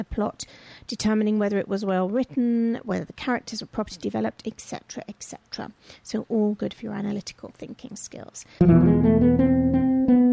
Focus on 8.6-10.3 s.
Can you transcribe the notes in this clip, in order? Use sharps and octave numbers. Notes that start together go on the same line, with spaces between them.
F3
E2 B2 E3
F3
G#3
A3
B3
C4
C4
B3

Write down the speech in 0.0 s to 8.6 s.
the plot, determining whether it was well written, whether the characters were properly developed, etc., etc. So, all good for your analytical thinking skills.